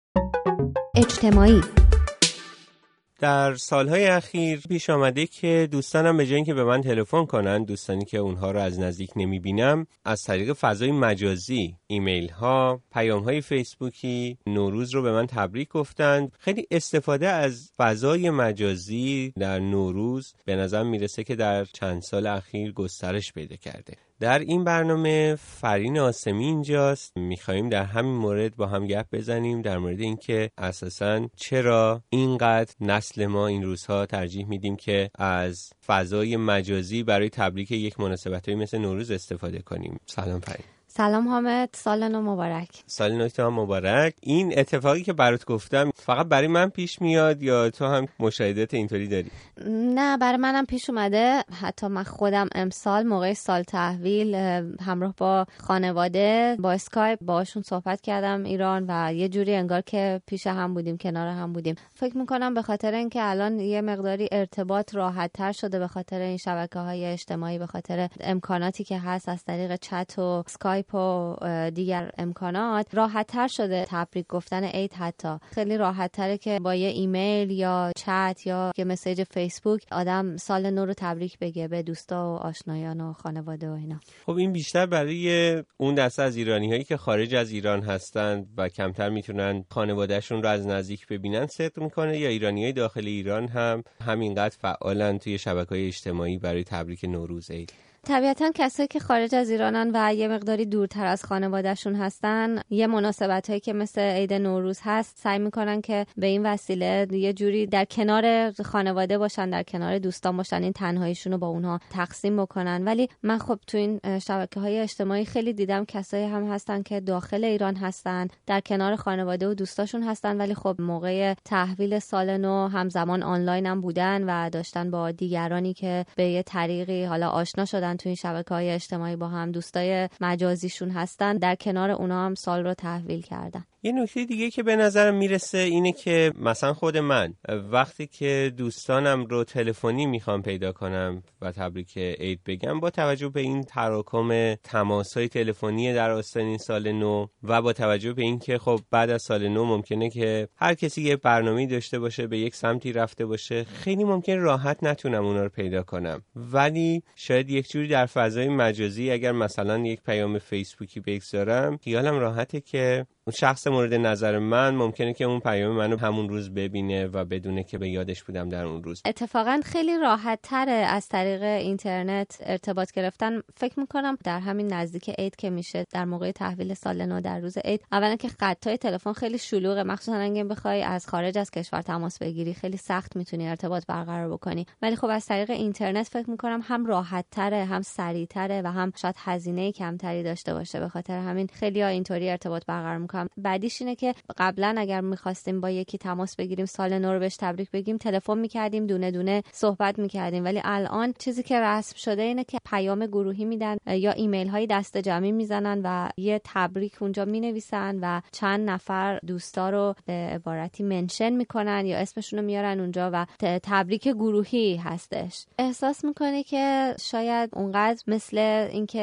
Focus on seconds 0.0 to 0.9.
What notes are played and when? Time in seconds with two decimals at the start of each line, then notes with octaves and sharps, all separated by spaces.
0.16 C2 F#3 C#5 A5 A#5
0.34 B4 G#5
0.46 F3 F#4 G4 F#5 G#5
0.59 E2 C#3
0.76 C5 G#5 A5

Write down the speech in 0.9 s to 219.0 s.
اجتماعی در سالهای اخیر پیش آمده که دوستانم به جای که به من تلفن کنن دوستانی که اونها رو از نزدیک نمی‌بینم از طریق فضای مجازی ایمیل ها پیام های فیسبوکی نوروز رو به من تبریک گفتند. خیلی استفاده از فضای مجازی در نوروز به نظر می‌رسه که در چند سال اخیر گسترش پیدا کرده. در این برنامه فرین آسمی اینجاست. میخواییم در همین مورد با هم گپ بزنیم در مورد اینکه اساسا چرا اینقدر نسل ما این روزها ترجیح میدیم که از فضای مجازی برای تبریک یک مناسبت مثل نوروز استفاده کنیم. سلام فرین. سلام حامد سال نو مبارک. سال نو هم مبارک. این اتفاقی که برات گفتم فقط برای من پیش میاد یا تو هم مشاهدات اینطوری داری؟ نه برای منم پیش اومده. حتی من خودم امسال موقع سال تحویل همراه با خانواده با اسکایپ باشون صحبت کردم ایران و یه جوری انگار که پیش هم بودیم کنار هم بودیم. فکر می‌کنم به خاطر اینکه الان یه مقداری ارتباط راحت تر شده به خاطر این شبکه های اجتماعی به خاطر امکاناتی که هست از طریق چت و اسکایپ اسکایپ و دیگر امکانات راحت تر شده تبریک گفتن عید حتی. خیلی راحت تره که با یه ایمیل یا چت یا یه message فیسبوک آدم سال نو رو تبریک بگه به دوستا و آشنایان و خانواده و اینا. خب این بیشتر برای اون دسته از ایرانی هایی که خارج از ایران هستند و کمتر می‌تونن خانوادهشون رو از نزدیک ببینن صدق می‌کنه یا ایرانی های داخل ایران هم همینقدر فعالن توی شبکه های اجتماعی برای تبریک نوروز عید؟ طبیعتا کسایی که خارج از ایرانن و یه مقداری دورتر از خانوادهشون هستن یه مناسبت هایی که مثل عید نوروز هست سعی می‌کنن که به این وسیله یه جوری در کنار خانواده باشن در کنار دوستان باشن این تنهاییشون رو با اونها تقسیم بکنن. ولی من خب تو این شبکه های اجتماعی خیلی دیدم کسایی هم هستن که داخل ایران هستن در کنار خانواده و دوستاشون هستن ولی خب موقع تحویل سال نو همزمان آنلاین هم بودن و داشتن با دیگرانی که به یه طریقی حالا آشنا شدن تو این شبکه های اجتماعی با هم دوستای مجازیشون هستن در کنار اونا هم سال رو تحویل کردن. یه نکته دیگه که به نظرم می‌رسه اینه که مثلا خود من وقتی که دوستانم رو تلفنی می‌خوام پیدا کنم و تبریک عید بگم با توجه به این تراکم تماس های تلفنی در آستان سال نو و با توجه به اینکه خب بعد از سال نو ممکنه که هر کسی یه برنامه داشته باشه به یک سمتی رفته باشه خیلی ممکن راحت نتونم اونا رو پیدا کنم. ولی شاید یک جوری در فضای مجازی اگر مثلا یک پیام فیسبوکی بگذارم خیالم راحته که اون شخص مورد نظر من ممکنه که اون پیام منو همون روز ببینه و بدونه که به یادش بودم در اون روز. اتفاقا خیلی راحت تره از طریق اینترنت ارتباط گرفتن. فکر می‌کنم در همین نزدیک عید که میشه در موقع تحویل سال نو در روز عید اولا که خطای تلفن خیلی شلوغه. مخصوصا اگه بخوای از خارج از کشور تماس بگیری خیلی سخت می‌تونی ارتباط برقرار بکنی. ولی خب از طریق اینترنت فکر می‌کنم هم راحت تره هم سریع تره و هم شاید هزینه کمتری داشته باشه. به خاطر همین خیلی اینطوری ارتباط برقرار می‌کنم بعدیش اینه که قبلا اگر می‌خواستیم با یکی تماس بگیریم سال نو رو بهش تبریک بگیم تلفن می‌کردیم دونه دونه صحبت می‌کردیم. ولی الان چیزی که رسم شده اینه که پیام گروهی میدن یا ایمیل های دست جمعی می‌زنن و یه تبریک اونجا می‌نویسن و چند نفر دوستا رو به عبارتی منشن می‌کنن یا اسمشون رو میارن اونجا و تبریک گروهی هستش. احساس می‌کنه که شاید اونقدر مثل اینکه